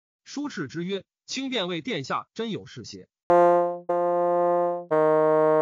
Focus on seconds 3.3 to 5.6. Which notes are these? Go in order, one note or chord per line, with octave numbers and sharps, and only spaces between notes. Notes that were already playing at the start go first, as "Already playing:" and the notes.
Already playing: F3
F3
D#3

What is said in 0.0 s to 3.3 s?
书斥之曰：“卿便为殿下真有事邪？